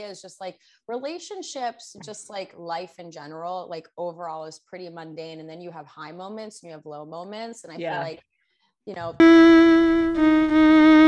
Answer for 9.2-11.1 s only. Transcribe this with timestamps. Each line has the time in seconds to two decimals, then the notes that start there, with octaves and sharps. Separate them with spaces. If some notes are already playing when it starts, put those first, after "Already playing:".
Already playing: E4
10.17 D#4
10.52 D#4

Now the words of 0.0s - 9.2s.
is just like relationships, just like life in general, like overall is pretty mundane. And then you have high moments and you have low moments. And I Yeah. feel like you know